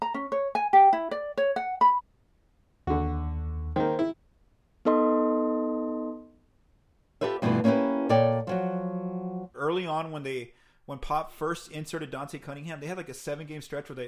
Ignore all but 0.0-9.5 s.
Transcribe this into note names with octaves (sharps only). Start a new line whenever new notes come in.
A#5
C#4
C#5
G#5
G4
E4
D5
C#5
F#5
B5
D#2 D3 F#4
D#3 A#3 C5
E4
B3 D#4 A4 D#5 C6
F4 G4 A4 B4 C5 E5
G2 B2 E3 A3 F4 B4
A#3 C#4 D#4 E4 G4 B4
A#2 A4 C#5 D5 G5
F3 F#3 F#4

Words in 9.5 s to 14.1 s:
Early on, when they when Pop first inserted Dante Cunningham, they had like a seven game stretch where they,